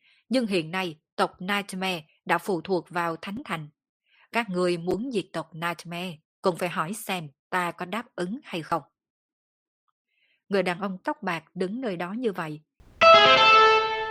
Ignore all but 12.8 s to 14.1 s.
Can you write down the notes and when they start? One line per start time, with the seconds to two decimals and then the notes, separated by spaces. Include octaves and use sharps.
13.03 E5
13.14 G#4
13.26 C4
13.37 A4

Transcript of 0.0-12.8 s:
Nhưng hiện nay, tộc Nightmare đã phụ thuộc vào Thánh Thành. Các người muốn diệt tộc Nightmare, cũng phải hỏi xem ta có đáp ứng hay không. Người đàn ông tóc bạc đứng nơi đó như vậy,